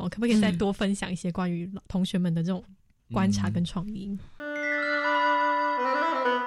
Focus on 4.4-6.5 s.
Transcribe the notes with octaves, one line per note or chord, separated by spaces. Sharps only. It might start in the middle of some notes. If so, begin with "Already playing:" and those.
Already playing: D4
C7
B6
A6
E6
F6
D6
B5
B5
B3
C4
D4
E4
C4
B3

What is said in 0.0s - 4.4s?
我可不可以再多分享一些关于同学们的这种观察跟创意？